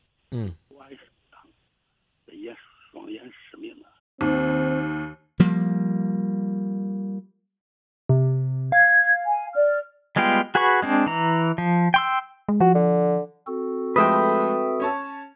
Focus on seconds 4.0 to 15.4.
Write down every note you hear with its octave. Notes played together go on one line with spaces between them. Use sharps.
D#2 D#3 C4
F3 G3 A#3
C3
F5 G#6
G#5
D5 F6
G3 G#3 B3 F4 G5
F#4 G#4 B4 B5 C#6
G#3 C4 D4
E3 A#5
F3
G5 C6 E6
G#3
F3 F#4
D3
C4 F#4 A4
F3 G#3 A3 B4 E5 G5 D#6
C#4 C#5 A5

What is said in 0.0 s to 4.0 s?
嗯意外伤，这也双眼失明了。